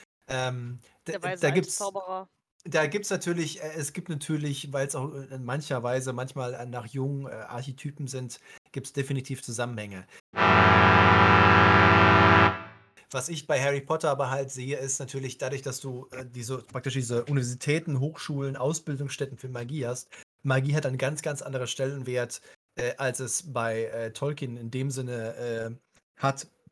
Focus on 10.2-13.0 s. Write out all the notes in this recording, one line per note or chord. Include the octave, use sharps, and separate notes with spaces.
F#2 A2 E3 G3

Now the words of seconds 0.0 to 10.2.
Ähm, Der weise da gibt's, Zauberer. Da gibt's natürlich, äh, es gibt natürlich, weil es auch in mancher Weise manchmal nach jungen äh, Archetypen sind, gibt es definitiv Zusammenhänge.